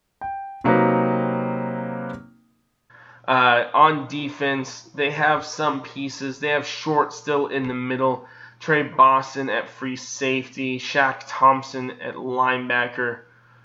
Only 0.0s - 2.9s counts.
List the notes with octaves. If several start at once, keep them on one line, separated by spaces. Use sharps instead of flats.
G5
C3 F#3 A#3 C4 D#4 B4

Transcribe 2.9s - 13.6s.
Uh, on defense, they have some pieces. They have Short still in the middle, Tre Boston at free safety, Shaq Thompson at linebacker,